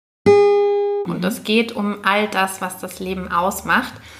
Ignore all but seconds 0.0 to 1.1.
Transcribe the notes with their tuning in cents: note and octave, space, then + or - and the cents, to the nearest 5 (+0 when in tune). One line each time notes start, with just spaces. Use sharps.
G#4 -35